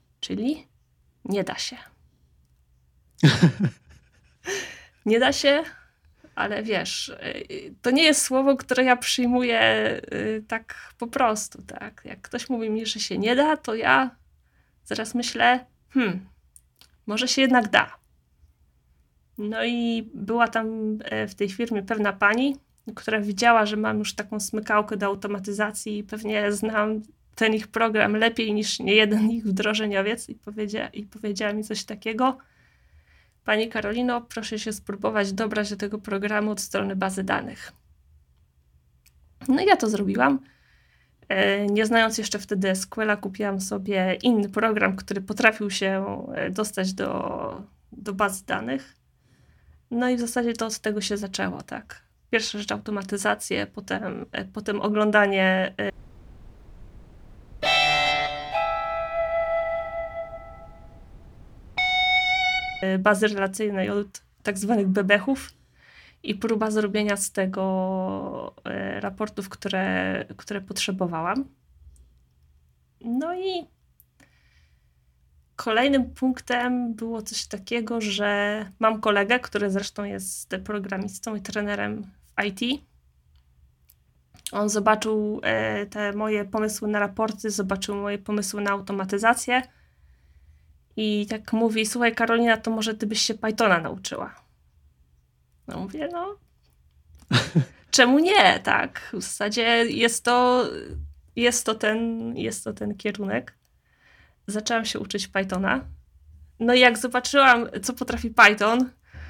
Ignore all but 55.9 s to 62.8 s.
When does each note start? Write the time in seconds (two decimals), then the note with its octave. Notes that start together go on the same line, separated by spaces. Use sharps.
57.63 D5 E5 F#5 G5
58.52 E5 G5 G#5 E6
61.78 F#5